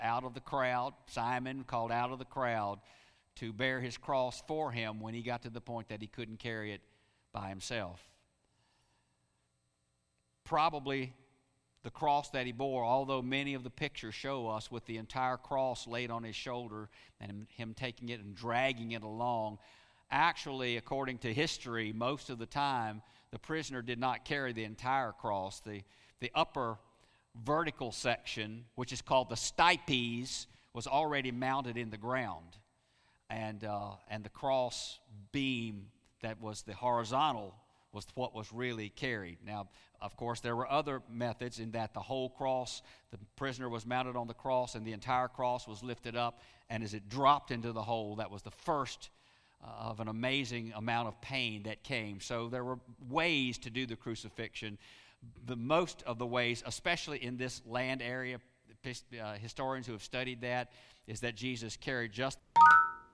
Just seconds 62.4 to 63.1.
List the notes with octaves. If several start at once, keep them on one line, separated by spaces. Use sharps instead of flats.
A#5 D#6 E6 F#6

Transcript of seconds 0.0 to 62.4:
out of the crowd, Simon called out of the crowd to bear his cross for him when he got to the point that he couldn't carry it by himself. Probably the cross that he bore, although many of the pictures show us with the entire cross laid on his shoulder and him taking it and dragging it along, actually, according to history, most of the time the prisoner did not carry the entire cross. The, the upper vertical section, which is called the stipes, was already mounted in the ground. And, uh, and the cross beam that was the horizontal was what was really carried. Now, of course, there were other methods in that the whole cross, the prisoner was mounted on the cross, and the entire cross was lifted up. And as it dropped into the hole, that was the first uh, of an amazing amount of pain that came. So there were ways to do the crucifixion the most of the ways, especially in this land area, uh, historians who have studied that, is that Jesus carried just